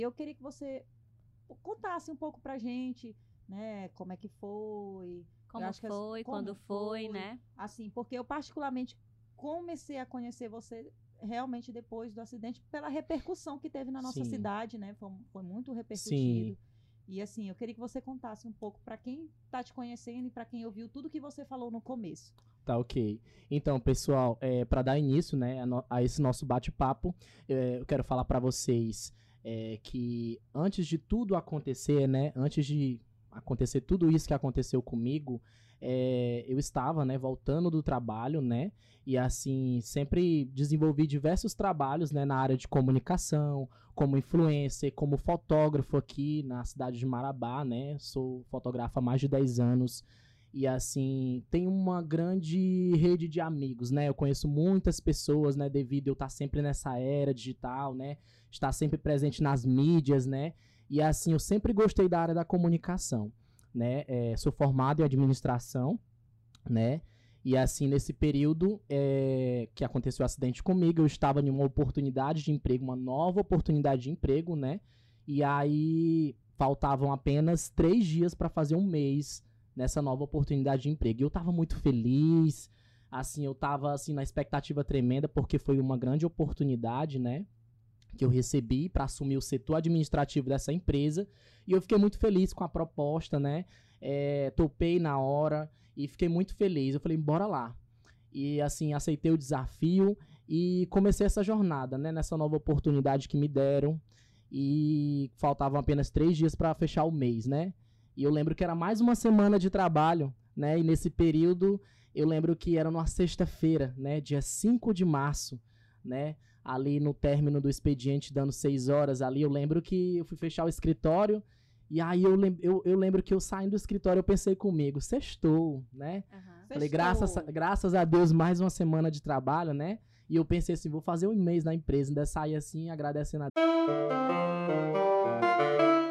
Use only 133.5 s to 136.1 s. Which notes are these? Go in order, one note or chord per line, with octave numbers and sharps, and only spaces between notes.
E4
D3
C4
F3
D#3
G3
A#2
F4
D3
E4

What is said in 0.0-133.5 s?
E eu queria que você contasse um pouco pra gente, né, como é que foi. Como foi, as, como quando foi, foi, né? Assim, porque eu particularmente comecei a conhecer você realmente depois do acidente pela repercussão que teve na nossa Sim. cidade, né? Foi, foi muito repercutido. Sim. E assim, eu queria que você contasse um pouco para quem está te conhecendo e para quem ouviu tudo que você falou no começo. Tá ok. Então, pessoal, é, para dar início né, a, no, a esse nosso bate-papo, é, eu quero falar para vocês é, que antes de tudo acontecer, né, antes de acontecer tudo isso que aconteceu comigo, é, eu estava, né, voltando do trabalho, né, e assim, sempre desenvolvi diversos trabalhos, né, na área de comunicação, como influencer, como fotógrafo aqui na cidade de Marabá, né, sou fotógrafo há mais de 10 anos, e assim, tem uma grande rede de amigos, né? Eu conheço muitas pessoas, né? Devido eu estar sempre nessa era digital, né? Estar sempre presente nas mídias, né? E assim, eu sempre gostei da área da comunicação, né? É, sou formado em administração, né? E assim, nesse período é, que aconteceu o acidente comigo, eu estava em uma oportunidade de emprego, uma nova oportunidade de emprego, né? E aí faltavam apenas três dias para fazer um mês nessa nova oportunidade de emprego. E eu estava muito feliz, assim, eu estava assim na expectativa tremenda porque foi uma grande oportunidade, né? Que eu recebi para assumir o setor administrativo dessa empresa e eu fiquei muito feliz com a proposta, né? É, topei na hora e fiquei muito feliz. Eu falei, bora lá. E assim, aceitei o desafio e comecei essa jornada, né? Nessa nova oportunidade que me deram. E faltavam apenas três dias para fechar o mês, né? E eu lembro que era mais uma semana de trabalho, né? E nesse período, eu lembro que era numa sexta-feira, né? Dia 5 de março, né? Ali no término do expediente, dando seis horas ali, eu lembro que eu fui fechar o escritório. E aí eu, lem eu, eu lembro que eu saindo do escritório, eu pensei comigo, sextou, né? Uhum. Falei, graças, graças a Deus, mais uma semana de trabalho, né? E eu pensei assim, vou fazer um mês na empresa, ainda sair assim, agradecendo a